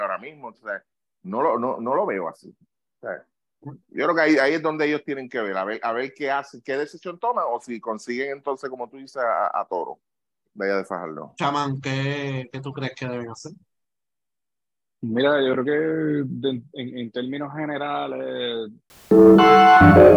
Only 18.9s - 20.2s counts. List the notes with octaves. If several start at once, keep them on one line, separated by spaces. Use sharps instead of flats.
G3 E4 A4
F#5 A5 C6 C#6 E6 F#6
F#2 E3 G3 D4 F5 C#6
D#4 F#4 G#4 C5 D5 D#5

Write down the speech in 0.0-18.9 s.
ahora mismo. O sea, no, lo, no, no lo veo así. O sea, yo creo que ahí, ahí es donde ellos tienen que ver, a ver, a ver qué hacen, qué decisión toman, o si consiguen entonces, como tú dices, a, a Toro, allá de Fajardo. Chamán, ¿qué, qué tú crees que deben hacer? Mira, yo creo que de- en, en términos generales,